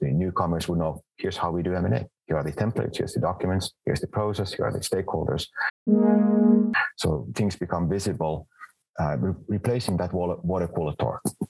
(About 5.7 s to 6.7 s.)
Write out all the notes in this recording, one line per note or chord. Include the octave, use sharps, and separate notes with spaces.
G#3 A#3